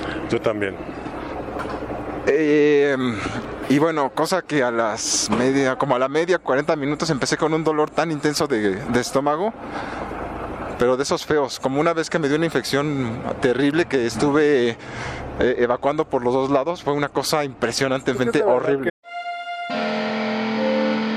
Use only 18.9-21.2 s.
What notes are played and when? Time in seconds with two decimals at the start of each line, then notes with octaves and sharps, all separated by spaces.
19.08 F5
19.70 A3 C4 D#5
20.56 D4 C5